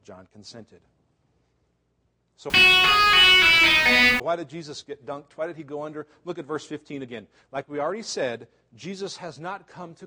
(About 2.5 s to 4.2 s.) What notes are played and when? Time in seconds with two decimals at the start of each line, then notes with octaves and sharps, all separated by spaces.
2.55 F#4
2.84 G#4
3.13 F#4
3.42 E4
3.63 D#4
3.86 B3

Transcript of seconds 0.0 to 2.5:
John consented. So,